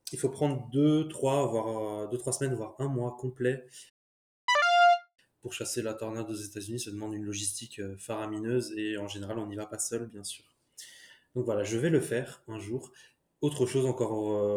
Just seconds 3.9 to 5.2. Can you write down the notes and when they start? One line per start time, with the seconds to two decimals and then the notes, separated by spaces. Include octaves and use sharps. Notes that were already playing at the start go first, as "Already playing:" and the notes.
4.48 B5
4.55 D5
4.62 F5